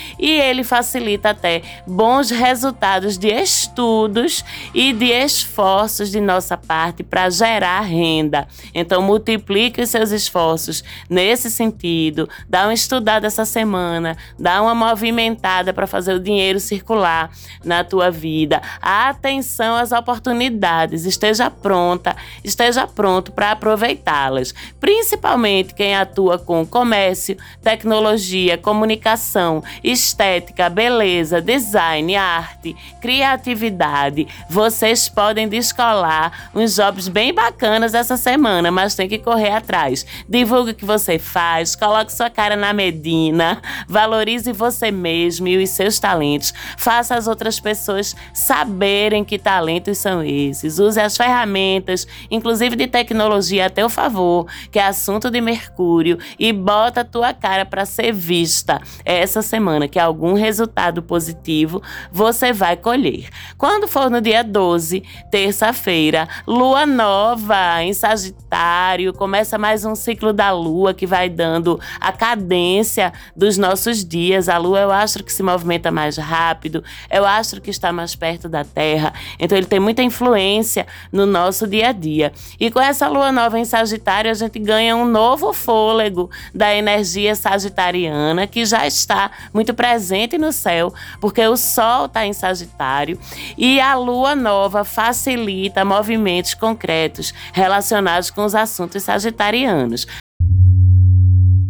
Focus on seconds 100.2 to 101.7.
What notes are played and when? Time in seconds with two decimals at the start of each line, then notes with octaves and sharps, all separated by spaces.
100.40 F2
100.47 F#2